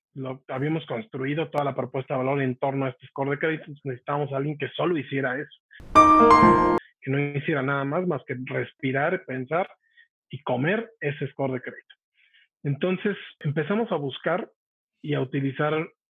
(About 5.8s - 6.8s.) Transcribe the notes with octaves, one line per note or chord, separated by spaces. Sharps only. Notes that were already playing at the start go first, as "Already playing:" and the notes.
D#4 D6
A#3
C6
F3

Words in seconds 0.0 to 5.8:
Lo, habíamos construido toda la propuesta de valor en torno a este score de crédito, necesitábamos alguien que solo hiciera eso,